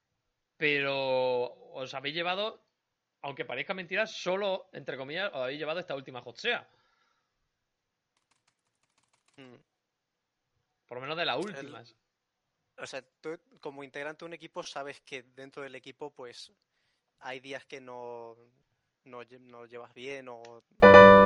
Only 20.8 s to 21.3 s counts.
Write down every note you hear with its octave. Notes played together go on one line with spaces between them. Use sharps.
G2 B4 D5
B4 D5
G2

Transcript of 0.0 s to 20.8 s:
pero os habéis llevado, aunque parezca mentira, solo, entre comillas, os habéis llevado esta última Jotsea. Mm. Por lo menos de las últimas. O sea, tú como integrante de un equipo sabes que dentro del equipo pues hay días que no, no, no llevas bien o